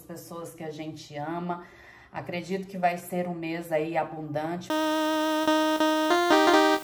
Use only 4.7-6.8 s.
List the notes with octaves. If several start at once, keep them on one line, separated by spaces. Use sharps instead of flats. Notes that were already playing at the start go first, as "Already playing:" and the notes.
Already playing: D#4
D#4
D#4
F4
D#4 G4
F4
D#4 G4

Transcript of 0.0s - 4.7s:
pessoas que a gente ama. Acredito que vai ser um mês aí abundante,